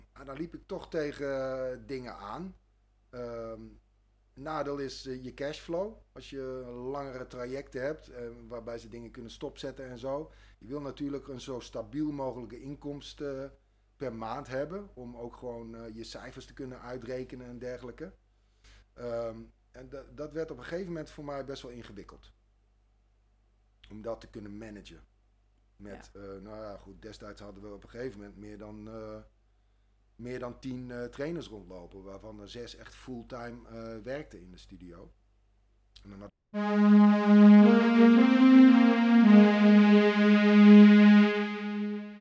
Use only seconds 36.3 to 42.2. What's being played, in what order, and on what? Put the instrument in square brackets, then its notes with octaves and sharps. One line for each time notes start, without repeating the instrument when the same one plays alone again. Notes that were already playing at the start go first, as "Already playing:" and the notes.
[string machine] G#3
G#3
A#3
C4
A#3
G#3
G#3